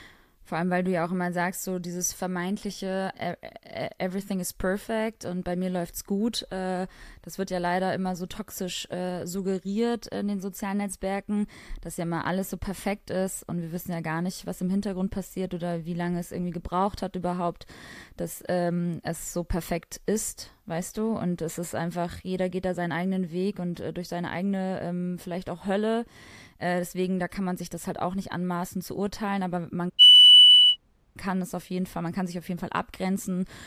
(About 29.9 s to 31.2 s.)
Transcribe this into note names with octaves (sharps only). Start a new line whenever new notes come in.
F#7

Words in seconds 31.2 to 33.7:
kann es auf jeden Fall, man kann sich auf jeden Fall abgrenzen.